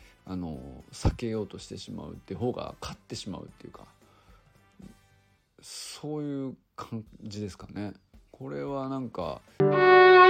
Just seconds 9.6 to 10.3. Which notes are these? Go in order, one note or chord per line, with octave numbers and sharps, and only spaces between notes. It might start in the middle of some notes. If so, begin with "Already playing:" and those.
Already playing: D3 G3 D4
F#4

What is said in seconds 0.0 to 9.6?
あの避けようとしてしまうって方が勝ってしまうっていうかそういう感じですかね。これはなんか